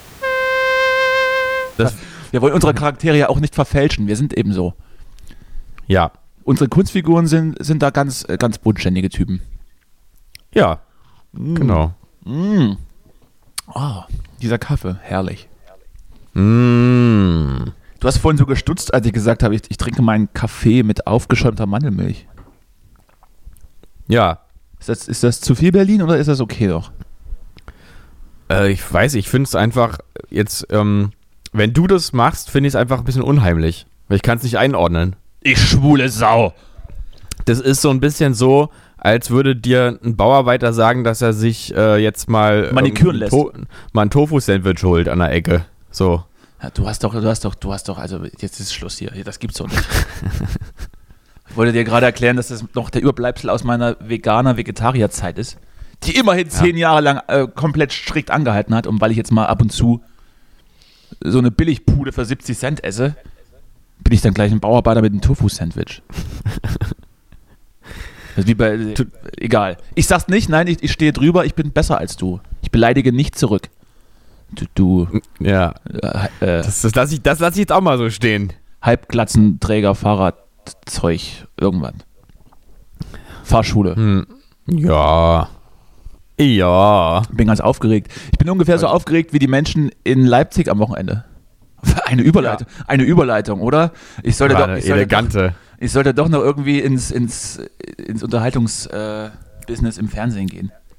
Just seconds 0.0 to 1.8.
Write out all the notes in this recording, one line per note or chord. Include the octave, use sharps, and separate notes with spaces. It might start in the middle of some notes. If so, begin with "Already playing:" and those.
C5